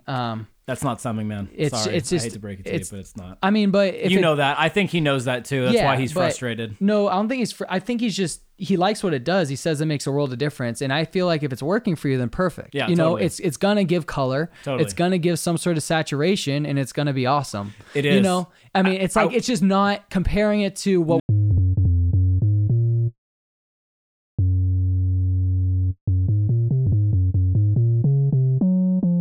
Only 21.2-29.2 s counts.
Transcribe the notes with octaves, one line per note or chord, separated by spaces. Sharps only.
G#2
F2
F#2
F#2
F2
F#2
G#2
A#2
F#2
F#2
G#2
A#2
C3
F#2
G#2
F#2
F#2
G#2
A#2
C#3
C3
F#3
F3